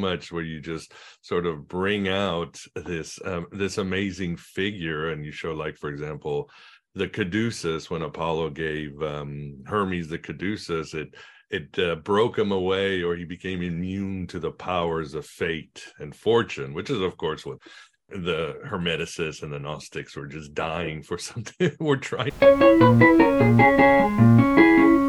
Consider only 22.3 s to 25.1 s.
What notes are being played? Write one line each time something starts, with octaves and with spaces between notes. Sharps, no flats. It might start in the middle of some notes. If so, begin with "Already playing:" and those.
C#4 C#5
E4 C#5
A#2 B4
E4 B4
C#4 A#4
A#2 G#4
C#4 G#4
C#4 G#4
G#3
A#2
C#4
E4 G#4
C#4